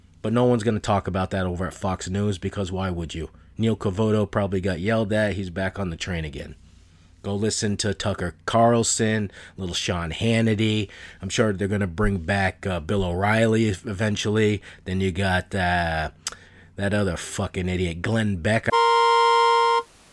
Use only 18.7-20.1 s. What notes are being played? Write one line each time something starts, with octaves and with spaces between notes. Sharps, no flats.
A#4 C6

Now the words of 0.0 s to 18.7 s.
But no one's going to talk about that over at Fox News because why would you? Neil Cavuto probably got yelled at. He's back on the train again. Go listen to Tucker Carlson, little Sean Hannity. I'm sure they're going to bring back uh, Bill O'Reilly eventually. Then you got uh, that other fucking idiot, Glenn Beck.